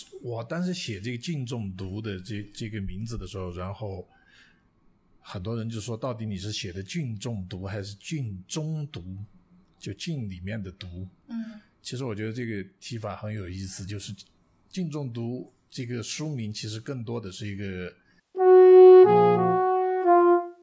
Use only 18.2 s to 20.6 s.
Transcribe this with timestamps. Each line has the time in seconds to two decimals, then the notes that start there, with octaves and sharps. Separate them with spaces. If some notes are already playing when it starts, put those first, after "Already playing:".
18.38 F#4
19.05 A#2 F3 G#4
19.38 F#4
20.04 F4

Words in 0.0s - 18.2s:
我当时写这个菌中毒的这这个名字的时候，然后很多人就说，到底你是写的菌中毒还是菌中毒？就菌里面的毒。嗯，其实我觉得这个提法很有意思，就是菌中毒这个书名其实更多的是一个